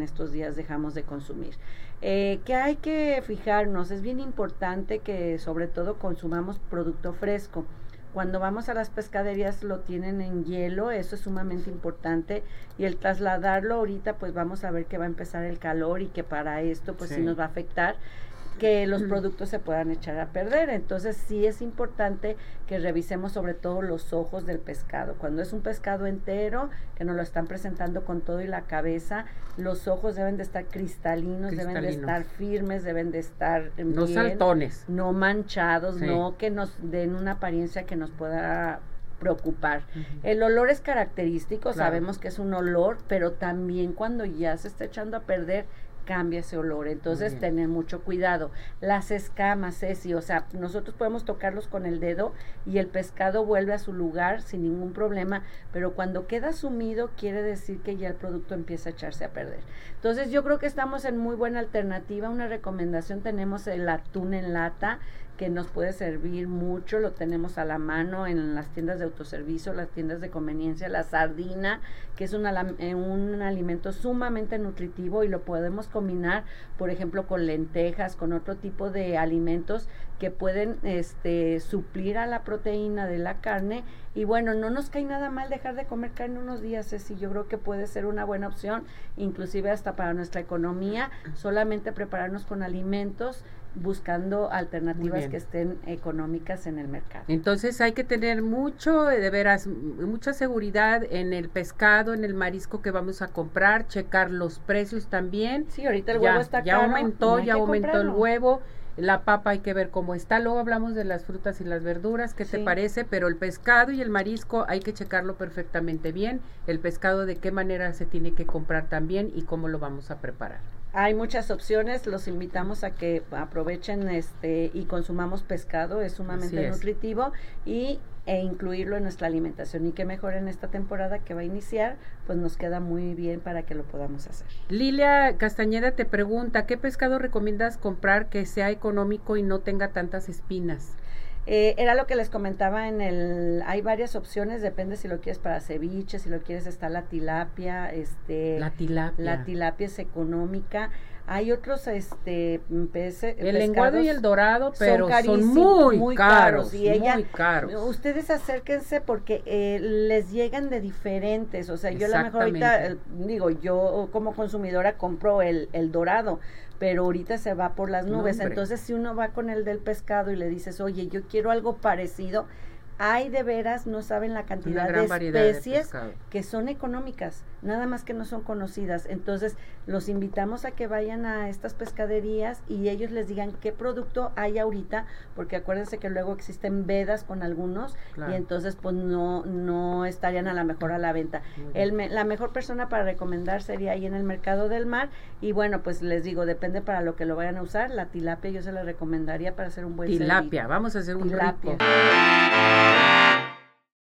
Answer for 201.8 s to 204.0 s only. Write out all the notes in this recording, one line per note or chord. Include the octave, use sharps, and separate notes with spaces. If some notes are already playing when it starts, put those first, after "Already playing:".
Already playing: A#2 A3 D4 G5
F3 C4 E4 A5
A2 F3 C4 E4 A5
C3 F3 A#3 D4 A#5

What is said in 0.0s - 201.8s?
estos días dejamos de consumir. Eh, que hay que fijarnos, es bien importante que sobre todo consumamos producto fresco. Cuando vamos a las pescaderías lo tienen en hielo, eso es sumamente importante y el trasladarlo ahorita pues vamos a ver que va a empezar el calor y que para esto pues sí nos va a afectar que los productos se puedan echar a perder. Entonces sí es importante que revisemos sobre todo los ojos del pescado. Cuando es un pescado entero, que nos lo están presentando con todo y la cabeza, los ojos deben de estar cristalinos, deben de estar firmes, deben de estar no saltones, no manchados, no que nos den una apariencia que nos pueda preocupar. El olor es característico, sabemos que es un olor, pero también cuando ya se está echando a perder cambia ese olor. Entonces, tener mucho cuidado. Las escamas, Ceci, o sea, nosotros podemos tocarlos con el dedo y el pescado vuelve a su lugar sin ningún problema, pero cuando queda sumido quiere decir que ya el producto empieza a echarse a perder. Entonces, yo creo que estamos en muy buena alternativa. Una recomendación tenemos el atún en lata que nos puede servir mucho, lo tenemos a la mano en las tiendas de autoservicio, las tiendas de conveniencia, la sardina, que es eh, un alimento sumamente nutritivo y lo podemos combinar, por ejemplo, con lentejas, con otro tipo de alimentos que pueden este, suplir a la proteína de la carne. Y bueno, no nos cae nada mal dejar de comer carne unos días, y yo creo que puede ser una buena opción, inclusive hasta para nuestra economía, solamente prepararnos con alimentos buscando alternativas que estén económicas en el mercado. Entonces hay que tener mucho, de veras, mucha seguridad en el pescado, en el marisco que vamos a comprar, checar los precios también. Sí, ahorita el huevo está ya aumentó, ya aumentó el huevo. La papa hay que ver cómo está. Luego hablamos de las frutas y las verduras, qué te parece, pero el pescado y el marisco hay que checarlo perfectamente bien. El pescado de qué manera se tiene que comprar también y cómo lo vamos a preparar. Hay muchas opciones, los invitamos a que aprovechen este y consumamos pescado, es sumamente nutritivo y e incluirlo en nuestra alimentación y que mejor en esta temporada que va a iniciar, pues nos queda muy bien para que lo podamos hacer. Lilia Castañeda te pregunta, ¿qué pescado recomiendas comprar que sea económico y no tenga tantas espinas? Eh, era lo que les comentaba en el, hay varias opciones, depende si lo quieres para ceviche, si lo quieres está la tilapia, este, la tilapia, la tilapia es económica. Hay otros este peces, el lenguado y el dorado, pero son, muy, caros, y ella, muy caros. Ustedes acérquense porque eh, les llegan de diferentes, o sea, yo a lo mejor ahorita eh, digo, yo como consumidora compro el, el dorado, pero ahorita se va por las nubes. Entonces, si uno va con el del pescado y le dices, oye, yo quiero algo parecido, hay de veras, no saben la cantidad de especies que son económicas, nada más que no son conocidas. Entonces, los invitamos a que vayan a estas pescaderías y ellos les digan qué producto hay ahorita, porque acuérdense que luego existen vedas con algunos y entonces pues no no estarían a la mejor a la venta. El la mejor persona para recomendar sería ahí en el mercado del mar y bueno, pues les digo, depende para lo que lo vayan a usar, la tilapia yo se la recomendaría para hacer un buen tilapia, vamos a hacer un rico